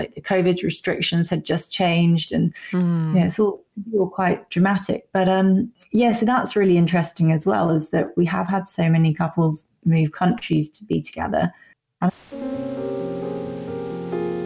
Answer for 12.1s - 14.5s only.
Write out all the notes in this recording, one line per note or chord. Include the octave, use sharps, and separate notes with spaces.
A#3 C#4
C4
C3 C#4
C3 G4 A#4
F3
A#3 G#4 C5
C3
C3 G4 A#4
F3
A#3 F4 G#4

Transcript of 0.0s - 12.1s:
like the COVID restrictions had just changed, and mm. you know, it's all, all quite dramatic. But um, yeah, so that's really interesting as well. Is that we have had so many couples move countries to be together, and